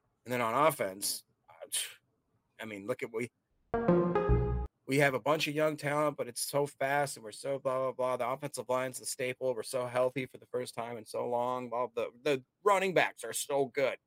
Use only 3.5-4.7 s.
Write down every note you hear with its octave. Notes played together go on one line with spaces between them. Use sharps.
A#3
F3
G#4
B1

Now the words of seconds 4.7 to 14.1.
we have a bunch of young talent, but it's so fast and we're so blah blah blah. The offensive line's the staple. We're so healthy for the first time in so long. Blah, the the running backs are so good.